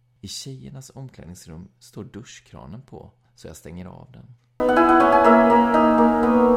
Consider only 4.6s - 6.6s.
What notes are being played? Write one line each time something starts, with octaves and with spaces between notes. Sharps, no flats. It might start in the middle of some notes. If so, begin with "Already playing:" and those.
Already playing: B3 D#4
F#5
E4 G#5
F#5
C#4 G#5
G#5
A#3 E5
A#3
D#4
A#3
B3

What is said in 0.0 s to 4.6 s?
I tjejernas omklädningsrum står duschkranen på, så jag stänger av den.